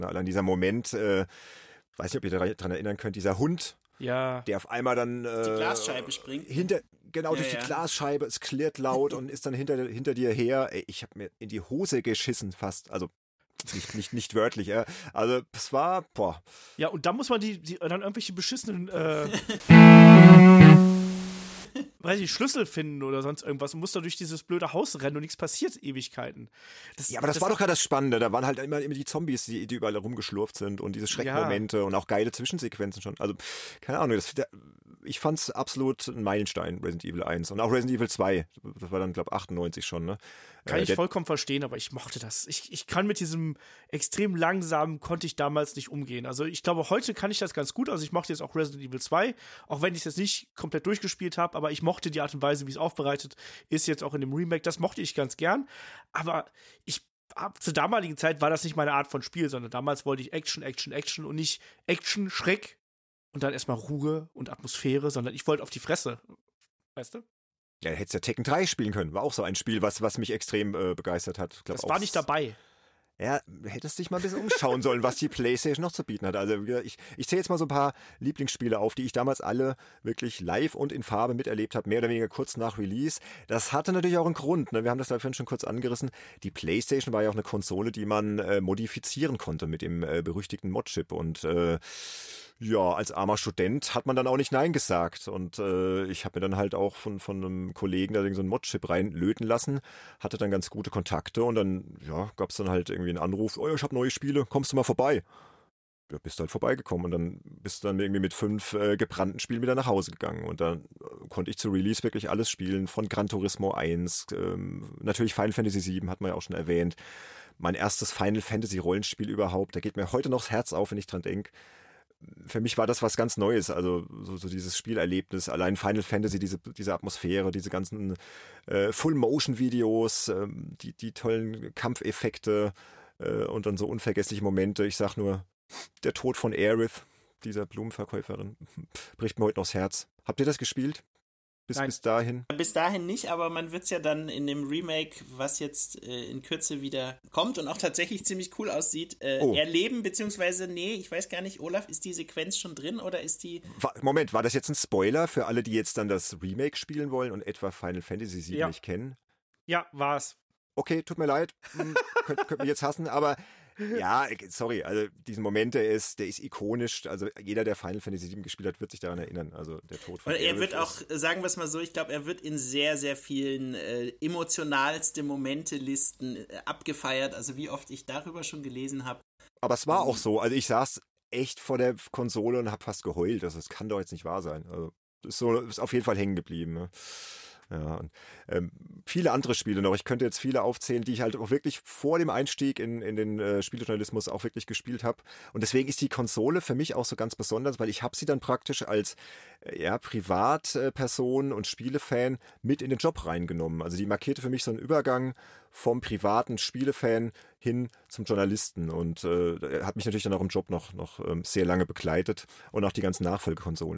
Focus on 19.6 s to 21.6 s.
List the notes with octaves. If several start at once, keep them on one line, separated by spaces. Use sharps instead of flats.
E3 A3
F#3
D#3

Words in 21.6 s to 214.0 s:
weiß ich, Schlüssel finden oder sonst irgendwas und muss da durch dieses blöde Haus rennen und nichts passiert Ewigkeiten. Das, ja, aber das, das war doch gerade das Spannende. Da waren halt immer, immer die Zombies, die, die überall rumgeschlurft sind und diese Schreckmomente ja. und auch geile Zwischensequenzen schon. Also, keine Ahnung, das, der, ich fand's absolut ein Meilenstein, Resident Evil 1. Und auch Resident Evil 2. Das war dann, glaube 98 schon, ne? Kann äh, ich vollkommen verstehen, aber ich mochte das. Ich, ich kann mit diesem extrem langsamen, konnte ich damals nicht umgehen. Also ich glaube, heute kann ich das ganz gut. Also ich mochte jetzt auch Resident Evil 2, auch wenn ich es jetzt nicht komplett durchgespielt habe, aber ich mochte die Art und Weise, wie es aufbereitet ist, jetzt auch in dem Remake. Das mochte ich ganz gern. Aber ich ab zur damaligen Zeit war das nicht meine Art von Spiel, sondern damals wollte ich Action, Action, Action und nicht Action, Schreck und dann erstmal Ruhe und Atmosphäre, sondern ich wollte auf die Fresse. Weißt du? Ja, hättest ja Tekken 3 spielen können. War auch so ein Spiel, was, was mich extrem äh, begeistert hat. Glaub, das war nicht dabei. Ja, hättest dich mal ein bisschen umschauen sollen, was die Playstation noch zu bieten hat. Also ich, ich zähle jetzt mal so ein paar Lieblingsspiele auf, die ich damals alle wirklich live und in Farbe miterlebt habe, mehr oder weniger kurz nach Release. Das hatte natürlich auch einen Grund. Ne? Wir haben das da vorhin schon kurz angerissen. Die Playstation war ja auch eine Konsole, die man äh, modifizieren konnte mit dem äh, berüchtigten Modchip und äh, ja, als armer Student hat man dann auch nicht Nein gesagt. Und äh, ich habe mir dann halt auch von, von einem Kollegen da so einen Modchip reinlöten lassen, hatte dann ganz gute Kontakte und dann, ja, gab's dann halt irgendwie einen Anruf, oh ja, ich habe neue Spiele, kommst du mal vorbei? Ja, bist halt vorbeigekommen und dann bist du dann irgendwie mit fünf äh, gebrannten Spielen wieder nach Hause gegangen. Und dann äh, konnte ich zu Release wirklich alles spielen, von Gran Turismo 1, ähm, natürlich Final Fantasy 7 hat man ja auch schon erwähnt. Mein erstes Final Fantasy Rollenspiel überhaupt, da geht mir heute noch das Herz auf, wenn ich dran denk für mich war das was ganz Neues, also so, so dieses Spielerlebnis, allein Final Fantasy, diese, diese Atmosphäre, diese ganzen äh, Full-Motion-Videos, äh, die, die tollen Kampfeffekte äh, und dann so unvergessliche Momente. Ich sag nur, der Tod von Aerith, dieser Blumenverkäuferin, bricht mir heute noch das Herz. Habt ihr das gespielt? Bis, bis dahin? Bis dahin nicht, aber man wird es ja dann in dem Remake, was jetzt äh, in Kürze wieder kommt und auch tatsächlich ziemlich cool aussieht, äh, oh. erleben, beziehungsweise, nee, ich weiß gar nicht, Olaf, ist die Sequenz schon drin oder ist die. Moment, war das jetzt ein Spoiler für alle, die jetzt dann das Remake spielen wollen und etwa Final Fantasy VII ja. nicht kennen? Ja, war's. Okay, tut mir leid, hm, könnt, könnt mich jetzt hassen, aber ja, sorry, also diesen Moment, der ist, der ist ikonisch. Also jeder, der Final Fantasy VII gespielt hat, wird sich daran erinnern. Also der Tod von Und er wird auch, sagen wir es mal so, ich glaube, er wird in sehr, sehr vielen äh, emotionalste Momente-Listen äh, abgefeiert. Also wie oft ich darüber schon gelesen habe. Aber es war auch so. Also ich saß echt vor der Konsole und habe fast geheult. Also es kann doch jetzt nicht wahr sein. Also ist so ist auf jeden Fall hängen geblieben. Ne? Ja, und, ähm, viele andere Spiele noch. Ich könnte jetzt viele aufzählen, die ich halt auch wirklich vor dem Einstieg in, in den äh, Spielejournalismus auch wirklich gespielt habe. Und deswegen ist die Konsole für mich auch so ganz besonders, weil ich habe sie dann praktisch als äh, ja, Privatperson und Spielefan mit in den Job reingenommen. Also die markierte für mich so einen Übergang vom privaten Spielefan hin zum Journalisten und äh, hat mich natürlich dann auch im Job noch noch ähm, sehr lange begleitet und auch die ganzen Nachfolgekonsolen.